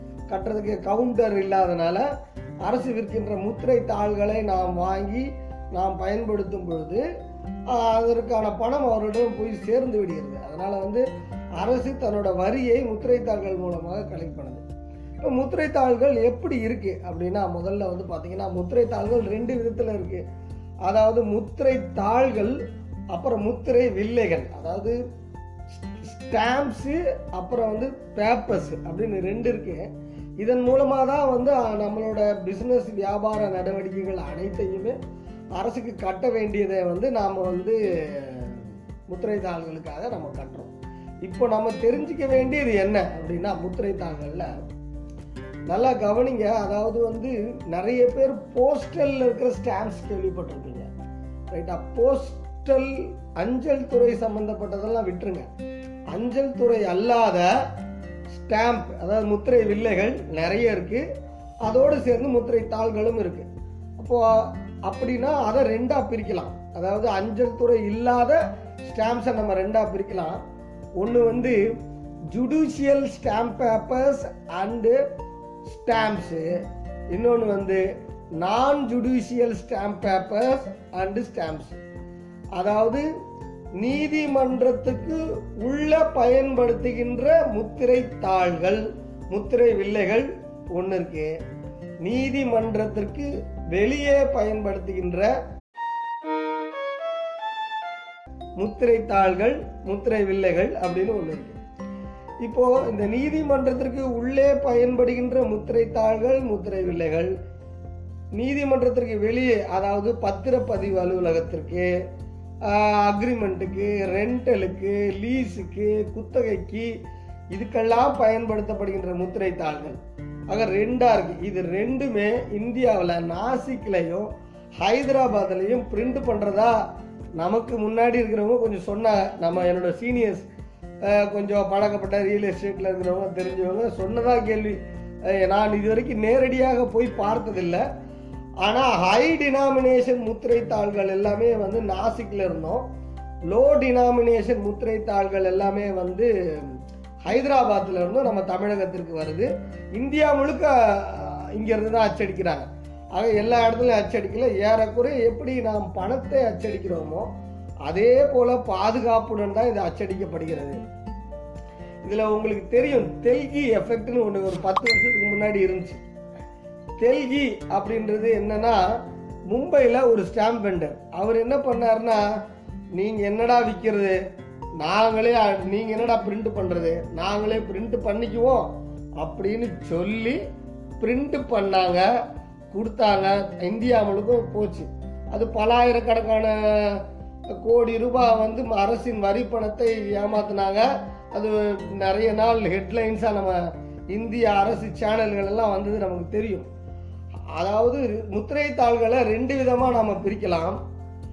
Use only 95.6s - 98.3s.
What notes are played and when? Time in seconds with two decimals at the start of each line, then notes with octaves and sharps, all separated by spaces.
95.76 A#5
96.24 D#4 A#4
96.72 C#5
97.01 E5
97.41 A5
97.85 F5